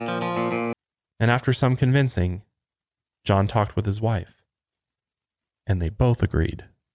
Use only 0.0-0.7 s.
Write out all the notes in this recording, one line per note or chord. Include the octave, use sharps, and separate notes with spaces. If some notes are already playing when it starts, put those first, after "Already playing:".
Already playing: A#2
F3
F3
A#2
A#2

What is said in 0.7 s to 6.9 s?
And after some convincing, John talked with his wife, and they both agreed